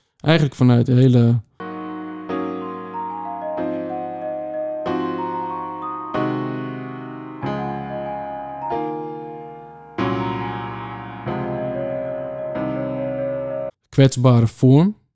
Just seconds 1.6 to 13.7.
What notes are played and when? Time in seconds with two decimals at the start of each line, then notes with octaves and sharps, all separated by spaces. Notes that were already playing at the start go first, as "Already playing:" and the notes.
Already playing: G#2 F#3 A#3 D#4 F#4 C6 C#6
2.29 G#2 F#3 A#3 C#4 D#6
2.61 C6
2.94 A#5
3.10 G#5
3.25 F5
3.42 D#5
3.57 G#2 F3 C4 D#5
3.90 F#5
4.22 D#5
4.54 D#5
4.85 G#2 F3 C4 F#4 C6
5.02 C6
5.18 A#5
5.34 A#5
5.50 C#6
5.82 D#6
6.14 C3 D#3 G#3 D#4 F#4 C#6
7.42 C#2 C#3 F3 G#3 G#5
7.58 F#5
7.90 D#5
8.06 G#5
8.27 G#5
8.49 G#5
8.62 A#5
8.70 D#3 A#3 F4 G#5
9.98 C2 A#2 F#3 C#4 C6
10.20 A#5
10.41 G#5
11.26 C#2 C3 F3 G#3 F#5
11.43 D#5
11.58 D#5
11.74 C#5
11.90 D#5
12.06 D#5
12.39 D#5
12.55 C2 C3 D#3 D#5
12.75 C#5
12.97 C#5
13.18 C#5
13.50 D#5